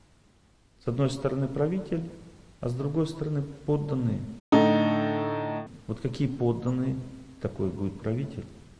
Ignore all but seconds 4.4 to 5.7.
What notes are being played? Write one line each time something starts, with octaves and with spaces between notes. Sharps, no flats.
A2 D3 D#4 A4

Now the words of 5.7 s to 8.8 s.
Вот какие подданные, такой будет правитель.